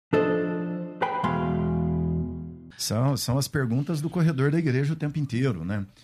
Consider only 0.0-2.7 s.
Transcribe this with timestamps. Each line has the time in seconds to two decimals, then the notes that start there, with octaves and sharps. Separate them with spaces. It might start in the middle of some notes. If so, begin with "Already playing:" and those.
0.13 F3 D4 A4 C5 D#5
1.02 B4 C5 G5 G#5 B5
1.24 E2 B2 G#3 F5 C6